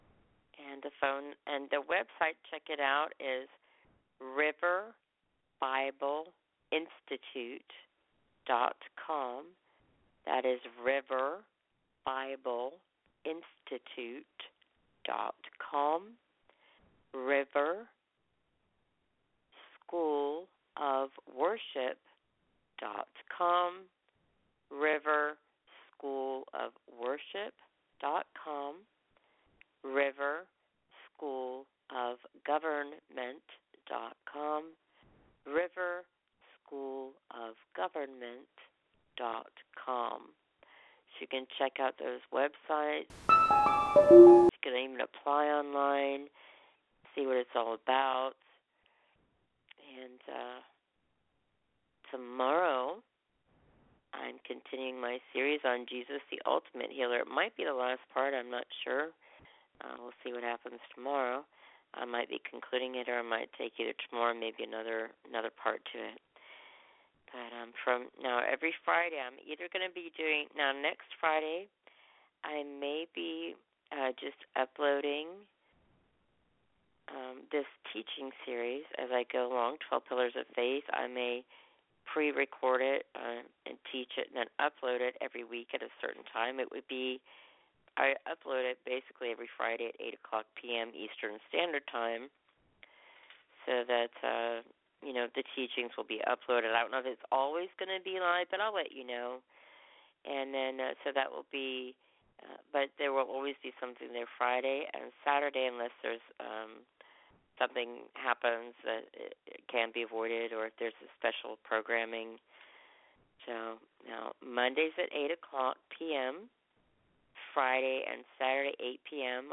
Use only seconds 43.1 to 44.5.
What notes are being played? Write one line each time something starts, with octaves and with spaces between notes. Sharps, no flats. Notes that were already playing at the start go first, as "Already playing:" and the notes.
E6
G#5
D6
D5
F4
G#5